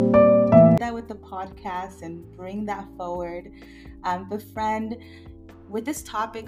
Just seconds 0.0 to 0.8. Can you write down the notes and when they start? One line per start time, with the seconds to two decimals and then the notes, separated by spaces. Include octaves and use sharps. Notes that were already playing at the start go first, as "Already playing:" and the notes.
Already playing: A#2 G3 C4
0.14 D5
0.52 A2 E3 A#3 E5